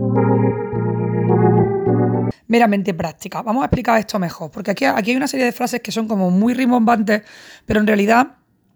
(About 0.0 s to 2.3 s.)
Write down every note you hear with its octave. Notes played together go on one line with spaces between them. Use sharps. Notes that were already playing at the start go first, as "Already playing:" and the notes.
Already playing: A#2 G3 C4
G#4 A#4
A#2 F3 G#3
F#4 G#4
G4
A#2 F#3 B3 D4 F#4 G#4
G4 A4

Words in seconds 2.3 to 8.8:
meramente práctica. Vamos a explicar esto mejor, porque aquí, aquí hay una serie de frases que son como muy rimbombantes, pero en realidad